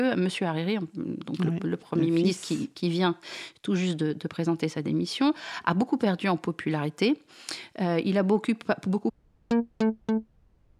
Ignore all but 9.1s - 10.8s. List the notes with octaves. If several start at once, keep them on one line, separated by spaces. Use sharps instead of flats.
A#3
A3
A3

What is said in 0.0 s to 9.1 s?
M. Hariri, donc le, Premier ministre qui, vient tout juste de, présenter sa démission, a beaucoup perdu en popularité. il a beaucoup, beaucoup